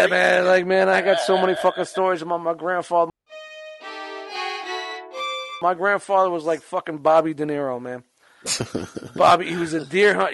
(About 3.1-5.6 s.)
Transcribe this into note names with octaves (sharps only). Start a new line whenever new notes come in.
D#5
D#4 G4 A4 E5
F#4 G#4 G5 G#5
E4 F#4 A4 B6
C5 D6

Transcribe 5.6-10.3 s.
My grandfather was like fucking Bobby De Niro, man. Bobby, he was a deer hunt.